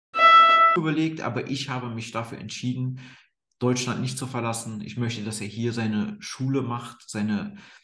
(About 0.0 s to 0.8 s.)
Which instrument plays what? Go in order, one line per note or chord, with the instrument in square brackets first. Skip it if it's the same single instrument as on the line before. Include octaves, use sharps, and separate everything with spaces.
[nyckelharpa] E5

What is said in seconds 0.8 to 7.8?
überlegt, aber ich habe mich dafür entschieden, Deutschland nicht zu verlassen. Ich möchte, dass er hier seine Schule macht, seine,